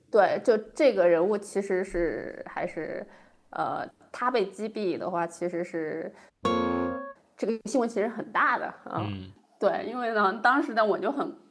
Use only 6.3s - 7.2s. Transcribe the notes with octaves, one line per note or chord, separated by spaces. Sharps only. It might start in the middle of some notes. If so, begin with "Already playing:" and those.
F2 A#3 C4 C#5